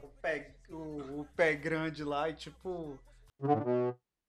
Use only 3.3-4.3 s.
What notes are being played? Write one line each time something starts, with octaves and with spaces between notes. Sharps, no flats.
C#3
D3
A2
D3
B2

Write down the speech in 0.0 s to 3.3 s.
O pé, o, o pé grande lá e tipo.